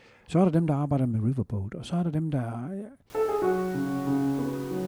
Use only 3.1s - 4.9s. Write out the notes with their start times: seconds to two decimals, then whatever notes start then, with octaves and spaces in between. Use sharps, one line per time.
3.15 A4
3.28 G#4
3.42 F#3 F#4
3.74 C#3
4.07 C#3
4.38 B3
4.71 F#3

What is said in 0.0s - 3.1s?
Så er der dem, der arbejder med Riverboat, og så er der dem, der... Ja,